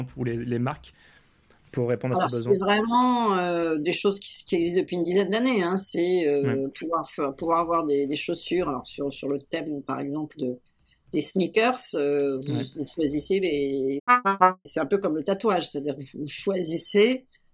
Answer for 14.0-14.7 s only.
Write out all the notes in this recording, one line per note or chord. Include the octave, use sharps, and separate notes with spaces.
B3
G3
F#3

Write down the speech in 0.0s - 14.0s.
pour les, marques pour répondre à ces besoins C'est vraiment euh, des choses qui, existent depuis une dizaine d'années. Hein. C'est euh, pouvoir, pouvoir avoir des, chaussures. Alors sur, sur le thème, par exemple, de, des sneakers, euh, vous, choisissez les.